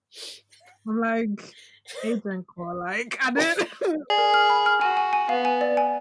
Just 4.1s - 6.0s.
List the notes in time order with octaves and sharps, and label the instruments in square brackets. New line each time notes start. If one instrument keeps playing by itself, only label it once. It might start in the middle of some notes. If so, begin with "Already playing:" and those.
Already playing: [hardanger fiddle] G#4 [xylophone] D5
[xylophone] A#4
F6
B5
F6
[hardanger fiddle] F#4 [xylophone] G#5
[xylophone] G#5
G#5
[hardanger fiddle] B3 [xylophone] F5
[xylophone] G#5
D5
G#5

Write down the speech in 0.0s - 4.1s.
I'm like agent call, like I didn't